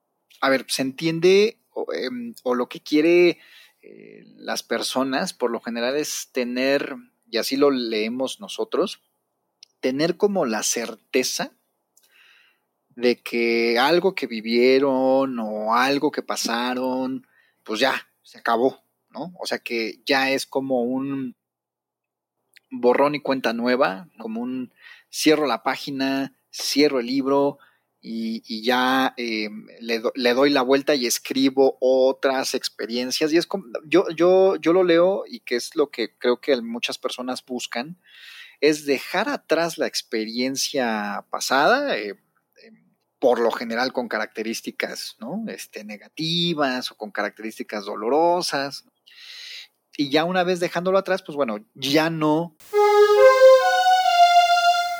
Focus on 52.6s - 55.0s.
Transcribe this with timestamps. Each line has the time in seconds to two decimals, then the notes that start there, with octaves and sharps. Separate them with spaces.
52.72 G#4
53.15 C5
53.59 F#5
54.01 F5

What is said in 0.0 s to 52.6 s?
a ver, se entiende o, em, lo que quiere eh, las personas por lo general es tener, y así lo leemos nosotros, tener como la certeza de que algo que vivieron o algo que pasaron, pues ya, se acabó, ¿no? O sea que ya es como un borrón y cuenta nueva, como un cierro la página, cierro el libro y, ya eh, le, le, doy la vuelta y escribo otras experiencias. Y es como, yo, yo, yo lo leo y que es lo que creo que muchas personas buscan, es dejar atrás la experiencia pasada. Eh, por lo general con características ¿no? este, negativas o con características dolorosas. Y ya una vez dejándolo atrás, pues bueno, ya no